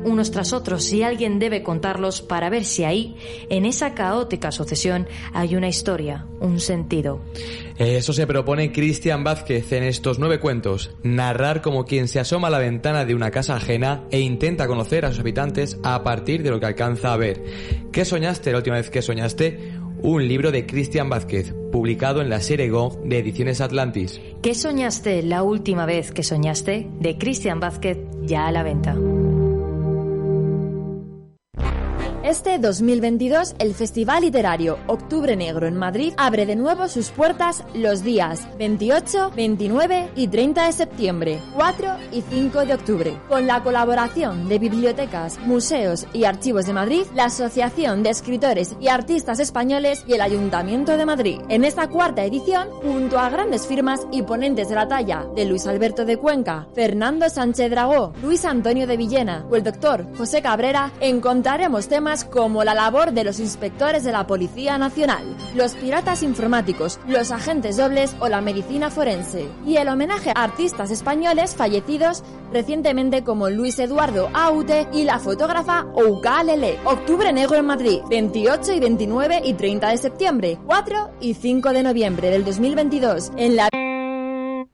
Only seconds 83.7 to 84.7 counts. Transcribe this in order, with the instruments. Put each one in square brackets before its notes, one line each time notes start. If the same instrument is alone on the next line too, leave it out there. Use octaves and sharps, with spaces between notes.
[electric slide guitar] C4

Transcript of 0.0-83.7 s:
unos tras otros y alguien debe contarlos para ver si ahí, en esa caótica sucesión, hay una historia, un sentido. Eso se propone Cristian Vázquez en estos nueve cuentos, narrar como quien se asoma a la ventana de una casa ajena e intenta conocer a sus habitantes a partir de lo que alcanza a ver. ¿Qué soñaste la última vez que soñaste? un libro de Cristian Vázquez, publicado en la serie Gong de Ediciones Atlantis. ¿Qué soñaste la última vez que soñaste? de Cristian Vázquez, ya a la venta. Este 2022, el Festival Literario Octubre Negro en Madrid abre de nuevo sus puertas los días 28, 29 y 30 de septiembre, 4 y 5 de octubre. Con la colaboración de bibliotecas, museos y archivos de Madrid, la Asociación de Escritores y Artistas Españoles y el Ayuntamiento de Madrid. En esta cuarta edición, junto a grandes firmas y ponentes de la talla de Luis Alberto de Cuenca, Fernando Sánchez Dragó, Luis Antonio de Villena o el doctor José Cabrera, encontraremos como la labor de los inspectores de la Policía Nacional, los piratas informáticos, los agentes dobles o la medicina forense, y el homenaje a artistas españoles fallecidos recientemente como Luis Eduardo Aute y la fotógrafa Ouka Lele. Octubre Negro en Madrid, 28 y 29 y 30 de septiembre, 4 y 5 de noviembre del 2022, en la